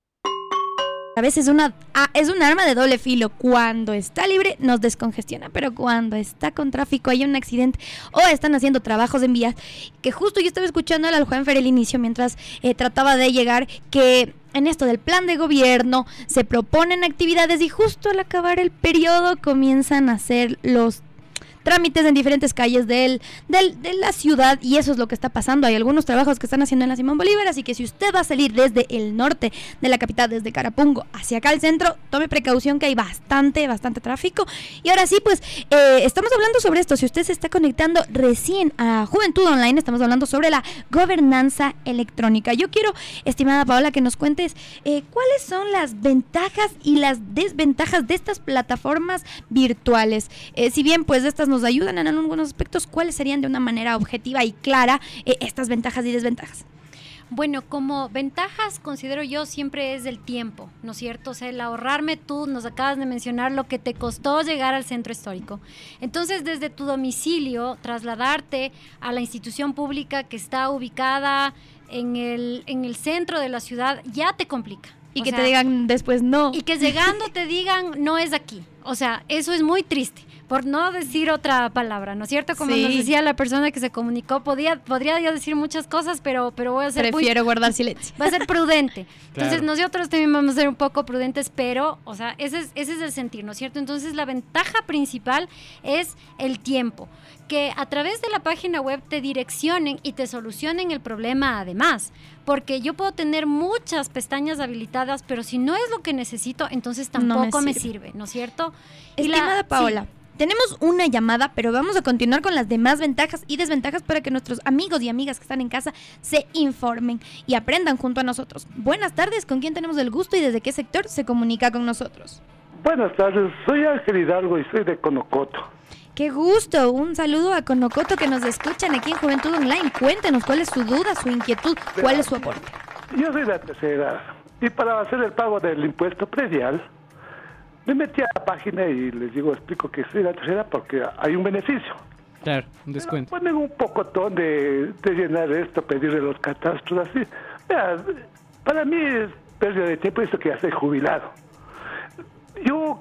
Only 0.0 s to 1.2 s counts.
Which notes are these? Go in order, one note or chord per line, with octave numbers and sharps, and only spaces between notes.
G4 C6
G4 C#6
C#5 C6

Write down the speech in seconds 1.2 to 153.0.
a veces una, ah, es un arma de doble filo. Cuando está libre nos descongestiona, pero cuando está con tráfico hay un accidente o están haciendo trabajos en vías. Que justo yo estaba escuchando al Juan Fer el inicio mientras eh, trataba de llegar que en esto del plan de gobierno se proponen actividades y justo al acabar el periodo comienzan a hacer los trámites en diferentes calles del, de la ciudad y eso es lo que está pasando. Hay algunos trabajos que están haciendo en la Simón Bolívar, así que si usted va a salir desde el norte de la capital, desde Carapungo hacia acá al centro, tome precaución que hay bastante, bastante tráfico. Y ahora sí, pues eh, estamos hablando sobre esto. Si usted se está conectando recién a Juventud Online, estamos hablando sobre la gobernanza electrónica. Yo quiero, estimada Paola, que nos cuentes eh, cuáles son las ventajas y las desventajas de estas plataformas virtuales. Eh, si bien pues estas nos ayudan en algunos aspectos, ¿cuáles serían de una manera objetiva y clara eh, estas ventajas y desventajas? Bueno, como ventajas considero yo siempre es el tiempo, ¿no es cierto? O sea, el ahorrarme tú, nos acabas de mencionar lo que te costó llegar al centro histórico. Entonces, desde tu domicilio, trasladarte a la institución pública que está ubicada en el, en el centro de la ciudad ya te complica. Y que te digan después no. Y que llegando te digan no es aquí. O sea, eso es muy triste por no decir otra palabra, ¿no es cierto? Como nos decía la persona que se comunicó, podía, podría yo decir muchas cosas, pero, pero voy a ser Prefiero guardar silencio. Va a ser prudente. Entonces nosotros también vamos a ser un poco prudentes, pero, o sea, ese es, ese es el sentir, ¿no es cierto? Entonces la ventaja principal es el tiempo que a través de la página web te direccionen y te solucionen el problema además. Porque yo puedo tener muchas pestañas habilitadas, pero si no es lo que necesito, entonces tampoco me, sirve. ¿no es cierto? Estimada Paola, tenemos una llamada, pero vamos a continuar con las demás ventajas y desventajas para que nuestros amigos y amigas que están en casa se informen y aprendan junto a nosotros. Buenas tardes, ¿con quién tenemos el gusto y desde qué sector se comunica con nosotros? Buenas tardes, soy Ángel Hidalgo y soy de Conocoto. Qué gusto, un saludo a Conocoto que nos escuchan aquí en Juventud Online. Cuéntenos cuál es su duda, su inquietud, cuál es su aporte. Yo soy de la tercera y para hacer el pago del impuesto predial me metí a la página y les digo, explico que soy la tercera porque hay un beneficio. Claro, un descuento. ponen un pocotón de, de llenar esto, pedirle los catastros, así. para mí es pérdida de tiempo eso que ya soy jubilado. Yo